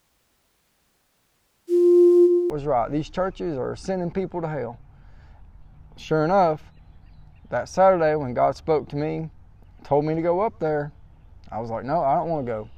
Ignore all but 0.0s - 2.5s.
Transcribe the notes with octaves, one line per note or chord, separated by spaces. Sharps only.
F4